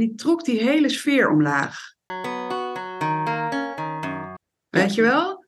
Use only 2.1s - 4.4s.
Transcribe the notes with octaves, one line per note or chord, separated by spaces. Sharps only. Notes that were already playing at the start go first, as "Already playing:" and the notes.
Already playing: F#3
B3
F#4
F#3
D#3
A#3
C#4
D#3
F#2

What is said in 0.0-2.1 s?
die trok die hele sfeer omlaag.